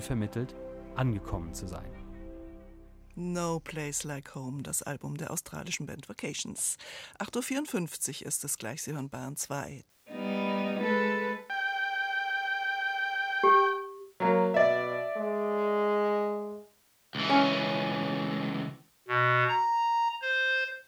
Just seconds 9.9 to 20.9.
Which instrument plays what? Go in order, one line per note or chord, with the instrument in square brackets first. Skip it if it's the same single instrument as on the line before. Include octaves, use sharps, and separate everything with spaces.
[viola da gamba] G3 B3 D#4
G#3 A4 B4
[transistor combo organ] G5
[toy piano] G4
[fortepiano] F#3 A#3
[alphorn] B2 [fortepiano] D5 E5
[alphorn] G#3
[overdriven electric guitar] C#2 E3
[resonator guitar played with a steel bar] C#4
[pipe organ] B2
A#5
C5